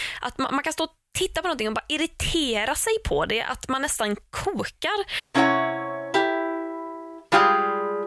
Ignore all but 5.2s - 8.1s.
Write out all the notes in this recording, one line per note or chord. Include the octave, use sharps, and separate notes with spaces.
C3 C#4 E4 G#4 C#5 F#5
E4 G4
G3 G#3 F4 G4 G#4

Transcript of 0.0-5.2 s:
att man, man kan stå och titta på någonting och bara irritera sig på det, att man nästan kokar.